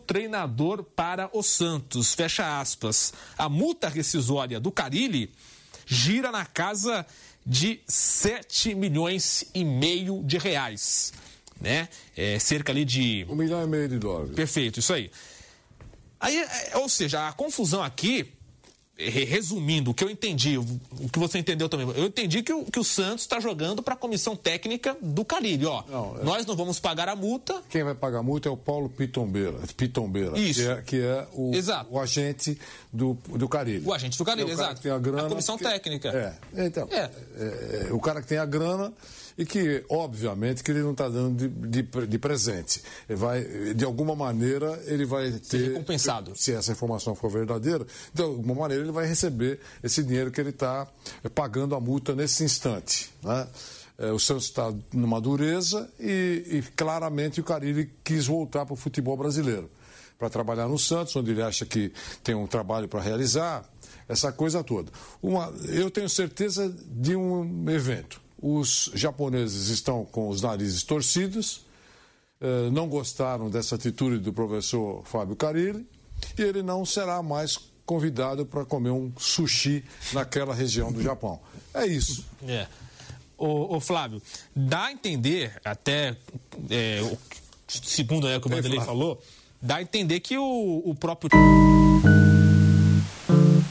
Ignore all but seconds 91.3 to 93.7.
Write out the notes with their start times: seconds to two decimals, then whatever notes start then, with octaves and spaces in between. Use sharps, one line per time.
91.32 A1 D3 G3 D#4 B5 B6
92.04 G2 D#3 G#3 F#6
93.29 D3 F3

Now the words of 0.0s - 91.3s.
treinador para o Santos. Fecha aspas. A multa rescisória do Carilli gira na casa de 7 milhões e meio de reais. Né? É cerca ali de. Um milhão e meio de dólares. Perfeito, isso aí. Aí, é, ou seja, a confusão aqui resumindo, o que eu entendi, o que você entendeu também, eu entendi que o, que o Santos está jogando para a comissão técnica do Caribe, ó. Não, é... Nós não vamos pagar a multa. Quem vai pagar a multa é o Paulo Pitombeira, Pitombeira Isso. Que é, que é o, o, agente do, do Caribe. O agente do Caribe, é exato. a, grana, a comissão técnica. É, então, é. é. é o cara que tem a grana e que, obviamente, que ele não está dando de, de, de, presente. Ele vai, de alguma maneira, ele vai ter... Ser recompensado. Se essa informação for verdadeira, de alguma maneira ele vai receber esse dinheiro que ele está pagando a multa nesse instante, né? É, o Santos está numa dureza e, e, claramente o Carilli quis voltar para o futebol brasileiro para trabalhar no Santos, onde ele acha que tem um trabalho para realizar, essa coisa toda. Uma, eu tenho certeza de um evento os japoneses estão com os narizes torcidos, eh, não gostaram dessa atitude do professor Fábio Carilli e ele não será mais convidado para comer um sushi naquela região do Japão. É isso. É. Ô, ô Flávio, dá a entender, até é, segundo é, o que o Vanderlei falou, dá a entender que o, o próprio